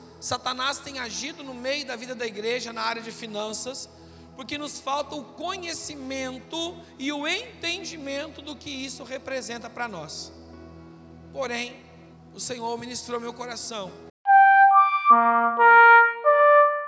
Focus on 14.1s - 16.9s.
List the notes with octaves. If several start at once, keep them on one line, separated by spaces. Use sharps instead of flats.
G5
D6
A#3
A#4
D5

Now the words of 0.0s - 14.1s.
Satanás tem agido no meio da vida da igreja na área de finanças, porque nos falta o conhecimento e o entendimento do que isso representa para nós. Porém, o Senhor ministrou meu coração